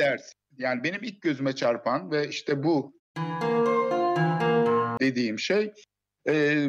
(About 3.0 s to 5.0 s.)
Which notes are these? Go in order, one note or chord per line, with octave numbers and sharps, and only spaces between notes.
E3
A#3
C5
F4
E3
A#3
A#2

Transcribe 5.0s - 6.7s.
dediğim şey e,